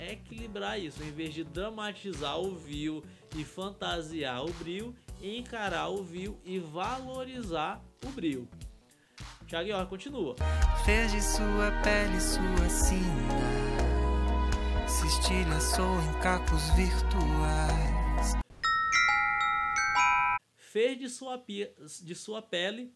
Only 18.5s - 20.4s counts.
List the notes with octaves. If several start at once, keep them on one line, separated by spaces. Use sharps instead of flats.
E6 A#6
F6 B6 C7 D7
G#5
E6
G6 C#7
G#5 B5 E6 D7 D#7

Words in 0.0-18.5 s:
equilibrar isso, em vez de dramatizar o vil e fantasiar o brilho, encarar o vil e valorizar o brilho. Thiago York continua. Fez de sua pele sua sina, se estilhaçou em cacos virtuais.